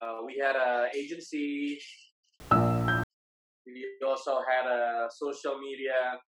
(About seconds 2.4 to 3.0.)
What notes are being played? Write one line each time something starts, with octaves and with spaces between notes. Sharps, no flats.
A#1 A#2 E6
G6